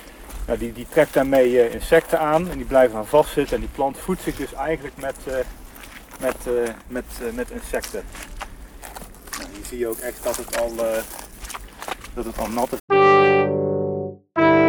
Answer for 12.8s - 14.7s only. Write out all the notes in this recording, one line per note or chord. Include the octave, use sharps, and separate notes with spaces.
G2 D3 F#3 G4
G2 D3 E4